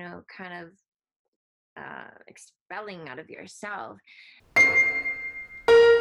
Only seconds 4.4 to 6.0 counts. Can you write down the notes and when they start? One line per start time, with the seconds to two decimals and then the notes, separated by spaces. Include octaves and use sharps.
4.56 C7
5.68 A#4